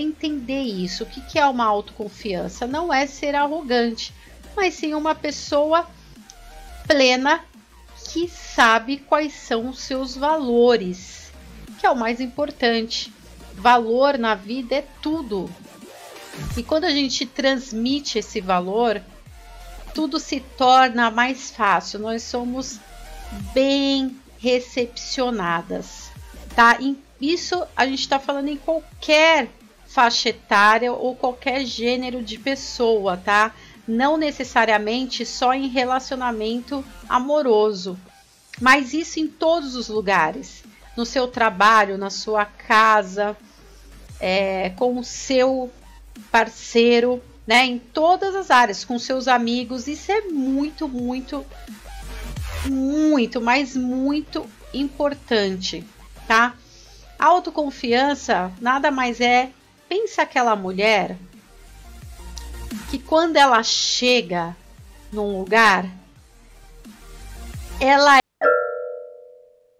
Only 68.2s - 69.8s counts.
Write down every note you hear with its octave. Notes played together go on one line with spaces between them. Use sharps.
A#4 B4 D5 D#5 F5